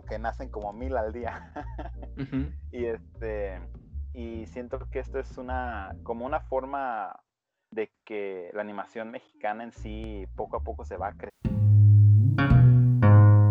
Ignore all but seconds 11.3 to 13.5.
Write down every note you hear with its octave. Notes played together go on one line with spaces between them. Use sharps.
G#2
D#3
C#3
B2
G#2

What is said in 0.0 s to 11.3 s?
Que nacen como mil al día. Y este, y siento que esto es una, como una forma de que la animación mexicana en sí poco a poco se va,